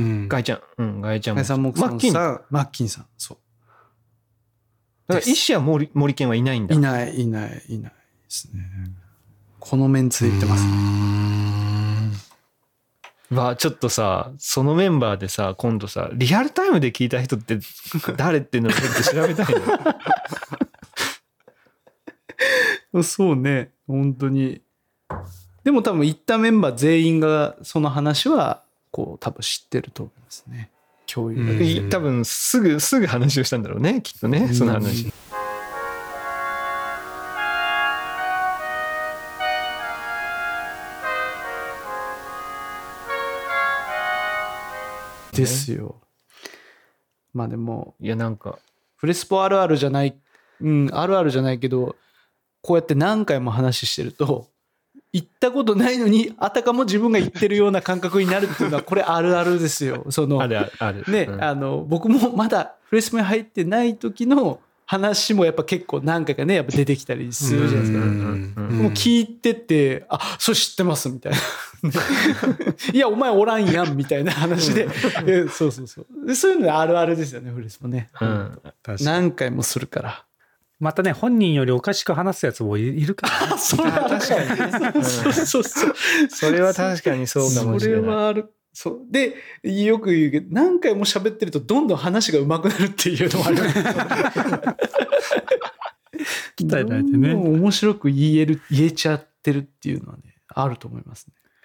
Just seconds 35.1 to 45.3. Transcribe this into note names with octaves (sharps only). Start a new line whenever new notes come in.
G#3 D#4 F#4 G#4 C5
A#4 C#5
C#5 F5
A#3 D#4 F#4
F5 G#5
D#5 F#5
A#3 D#4 F#4 D#5 F#5
D#5 F#5
F5 G#5
A#3 D#4 F#4
C5 D#5
A#4 C#5
A#3 C#4 F#4 G#4 C5
G#4
A#4 C#5
G#3 C4 F#4 C#5 F5
D#5 F#5
C5 D#5